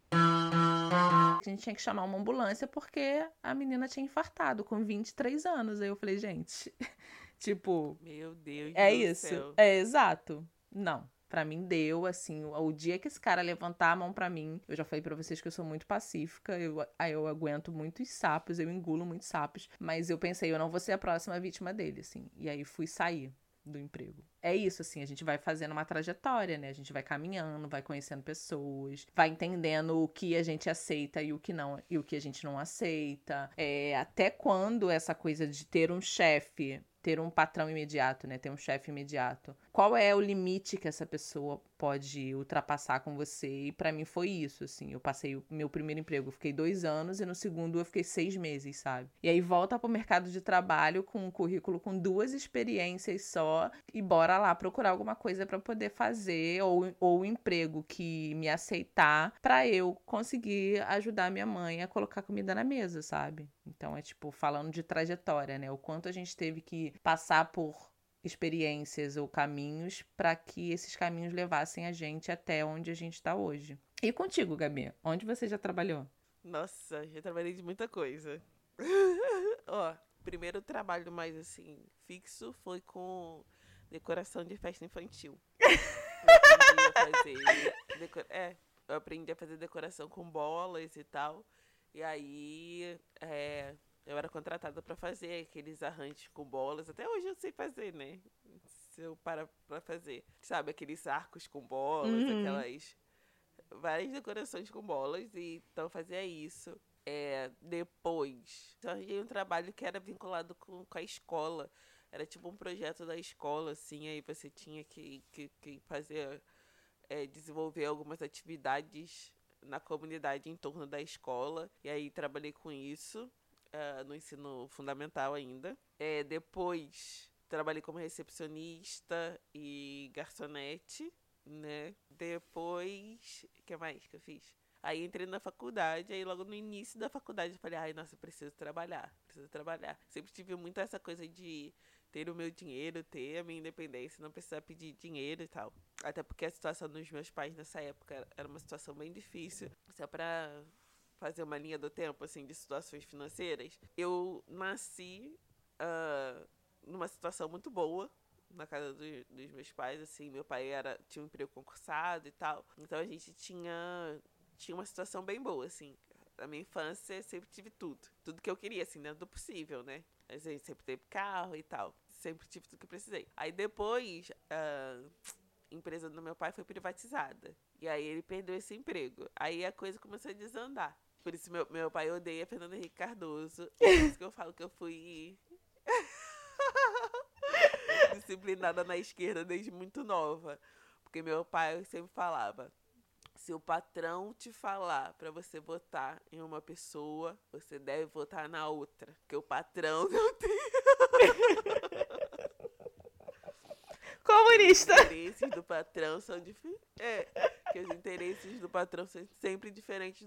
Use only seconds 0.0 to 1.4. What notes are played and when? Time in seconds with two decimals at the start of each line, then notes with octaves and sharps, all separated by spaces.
0.12 E3
0.52 E3
0.91 F3
1.10 E3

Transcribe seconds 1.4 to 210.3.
que a gente tinha que chamar uma ambulância porque a menina tinha infartado com 23 anos. Aí eu falei, gente, Tipo. Meu Deus. É isso. Céu. É exato. Não. Pra mim deu, assim, o dia que esse cara levantar a mão para mim, eu já falei para vocês que eu sou muito pacífica, eu, eu aguento muitos sapos, eu engulo muitos sapos, mas eu pensei, eu não vou ser a próxima vítima dele, assim. E aí fui sair do emprego. É isso, assim, a gente vai fazendo uma trajetória, né? A gente vai caminhando, vai conhecendo pessoas, vai entendendo o que a gente aceita e o que não, e o que a gente não aceita. É, até quando essa coisa de ter um chefe ter um patrão imediato, né? Ter um chefe imediato. Qual é o limite que essa pessoa pode ultrapassar com você? E para mim foi isso, assim. Eu passei o meu primeiro emprego, eu fiquei dois anos e no segundo eu fiquei seis meses, sabe? E aí volta pro mercado de trabalho com um currículo com duas experiências só e bora lá procurar alguma coisa para poder fazer ou, ou um emprego que me aceitar para eu conseguir ajudar minha mãe a colocar comida na mesa, sabe? Então é tipo falando de trajetória, né? O quanto a gente teve que passar por experiências ou caminhos para que esses caminhos levassem a gente até onde a gente está hoje. E contigo, Gabi? Onde você já trabalhou? Nossa, já trabalhei de muita coisa. Ó, primeiro trabalho mais assim fixo foi com decoração de festa infantil. Eu aprendi a fazer é, eu aprendi a fazer decoração com bolas e tal. E aí, é, eu era contratada para fazer aqueles arranjos com bolas. Até hoje eu sei fazer, né? difícil para pra fazer. Sabe, aqueles arcos com bolas, Uhum. aquelas. Várias decorações com bolas, e então fazia isso. É, depois, eu arranjei um trabalho que era vinculado com, com a escola. Era tipo um projeto da escola, assim, aí você tinha que, que, que fazer, é, desenvolver algumas atividades na comunidade em torno da escola. E aí trabalhei com isso ah, no ensino fundamental ainda. É, depois trabalhei como recepcionista e garçonete, né? Depois, o que mais que eu fiz? Aí entrei na faculdade, aí logo no início da faculdade eu falei, ai, nossa, preciso trabalhar, preciso trabalhar. Sempre tive muito essa coisa de ter o meu dinheiro, ter a minha independência, não precisar pedir dinheiro e tal. Até porque a situação dos meus pais nessa época era uma situação bem difícil. Só pra fazer uma linha do tempo, assim, de situações financeiras. Eu nasci ah, numa situação muito boa na casa do- dos meus pais, assim, meu pai era tinha um emprego concursado e tal. Então a gente tinha tinha uma situação bem boa, assim. Na minha infância sempre tive tudo, tudo que eu queria, assim, dentro do possível, né? A gente sempre teve carro e tal, sempre tive tudo que eu precisei. Aí depois a empresa do meu pai foi privatizada. E aí ele perdeu esse emprego. Aí a coisa começou a desandar. Por isso meu, meu pai odeia Fernando Henrique Cardoso. E por isso que eu falo que eu fui disciplinada na esquerda desde muito nova. Porque meu pai sempre falava: se o patrão te falar pra você votar em uma pessoa, você deve votar na outra. Porque o patrão não tem Comunista! Os interesses do patrão são diferentes. É, que os interesses do patrão são sempre diferentes